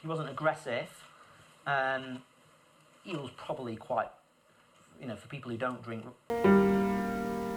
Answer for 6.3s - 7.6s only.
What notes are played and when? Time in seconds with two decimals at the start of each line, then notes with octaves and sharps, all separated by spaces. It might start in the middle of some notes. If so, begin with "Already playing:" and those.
Already playing: A#3
6.44 G3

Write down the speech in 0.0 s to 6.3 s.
He wasn't aggressive. Um, he was probably quite, you know, for people who don't drink,